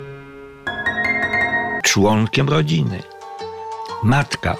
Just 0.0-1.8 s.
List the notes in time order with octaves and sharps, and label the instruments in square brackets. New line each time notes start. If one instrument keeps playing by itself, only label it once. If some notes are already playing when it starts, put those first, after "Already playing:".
Already playing: [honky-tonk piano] C#3
G#6
A#6
C7
A#6
C7
A#6